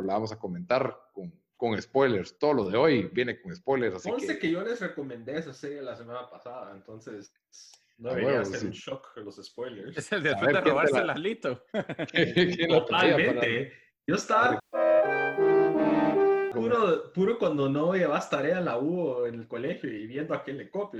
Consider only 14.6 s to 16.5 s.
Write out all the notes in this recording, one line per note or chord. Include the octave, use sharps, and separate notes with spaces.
B3 E4 C5 C#5 D#5
C#3 G4 G#4 A#4 G5
D#3 E3 G#3 E4 G4
D#3 E3 G3 A3 D4 D#4
G4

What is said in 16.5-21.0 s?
puro, puro cuando no llevas tarea en la U o en el colegio y viendo a quién le copio.